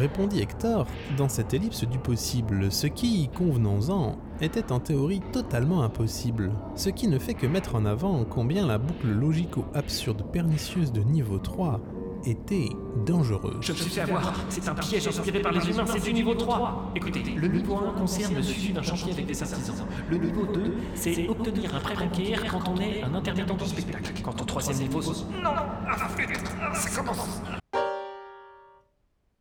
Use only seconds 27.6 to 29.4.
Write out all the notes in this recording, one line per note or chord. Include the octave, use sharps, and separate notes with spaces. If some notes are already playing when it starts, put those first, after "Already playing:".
G4 A#4 C#5 D5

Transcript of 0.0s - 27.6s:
Répondit Hector, dans cette ellipse du possible, ce qui, convenons-en, était en théorie totalement impossible, ce qui ne fait que mettre en avant combien la boucle logico-absurde pernicieuse de niveau 3 était dangereuse. Je me suis fait avoir. C'est un piège inspiré par les humains, c'est du niveau 3. Écoutez, le niveau 1 concerne le suivi d'un chantier avec des artisans. Le niveau 2, c'est obtenir un prêt bancaire quand on est un intermittent du spectacle. Quant au troisième niveau, c'est... Non, ah, ça commence.